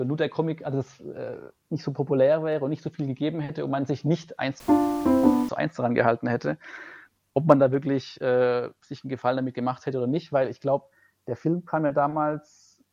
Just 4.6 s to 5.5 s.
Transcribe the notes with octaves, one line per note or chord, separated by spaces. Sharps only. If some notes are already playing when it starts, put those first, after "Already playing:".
D4 F4
C4 E4
B3 D4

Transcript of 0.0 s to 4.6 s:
nur der Comic, also es äh, nicht so populär wäre und nicht so viel gegeben hätte und man sich nicht eins